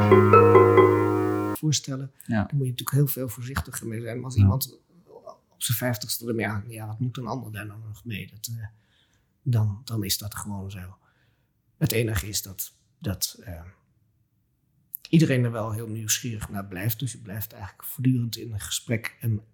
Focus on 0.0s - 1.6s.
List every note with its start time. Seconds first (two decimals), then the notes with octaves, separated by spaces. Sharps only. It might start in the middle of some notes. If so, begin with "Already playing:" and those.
Already playing: G#2
0.11 F#4
0.33 A#4
0.55 F#4
0.77 F#4